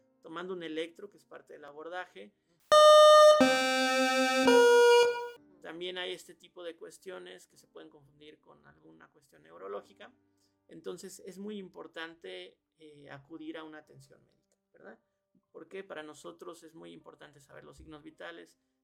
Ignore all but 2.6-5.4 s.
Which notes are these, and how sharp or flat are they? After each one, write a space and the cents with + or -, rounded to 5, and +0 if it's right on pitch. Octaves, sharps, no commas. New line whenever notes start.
D#5 -40
C4 -10
A#4 +45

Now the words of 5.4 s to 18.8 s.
También hay este tipo de cuestiones que se pueden confundir con alguna cuestión neurológica. Entonces es muy importante eh, acudir a una atención médica, ¿verdad? Porque para nosotros es muy importante saber los signos vitales.